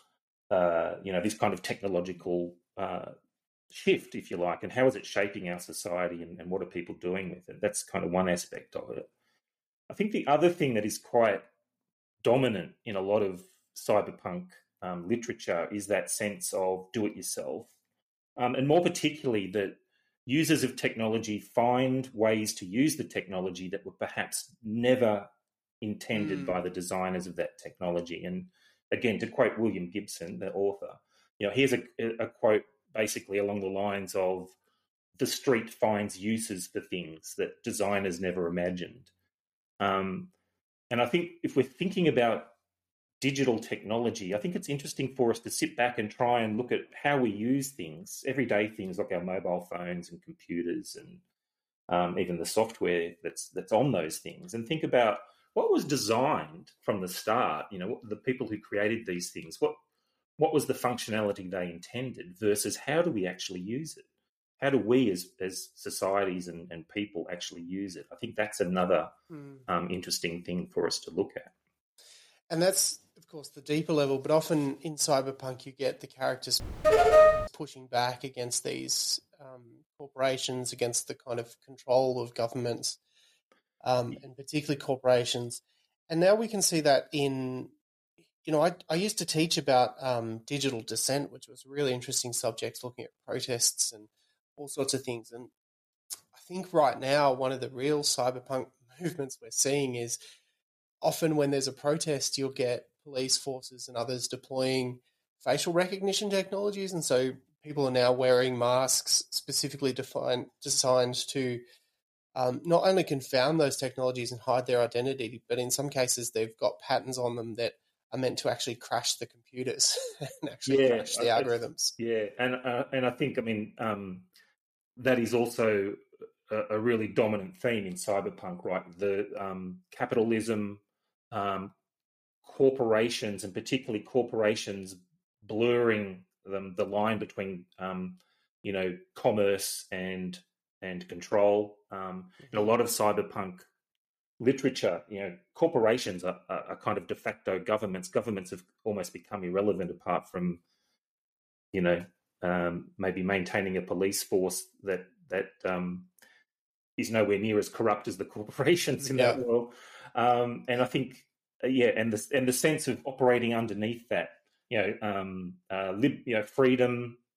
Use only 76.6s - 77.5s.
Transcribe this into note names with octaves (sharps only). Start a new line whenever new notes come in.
D#5
A4
F5
A4
D#5